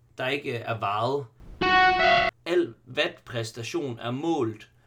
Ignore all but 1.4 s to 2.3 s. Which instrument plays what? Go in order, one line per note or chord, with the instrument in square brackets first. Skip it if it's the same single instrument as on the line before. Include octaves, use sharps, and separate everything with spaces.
[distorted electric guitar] F#4
E5 F5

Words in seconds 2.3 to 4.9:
Al wattpræstation er målt,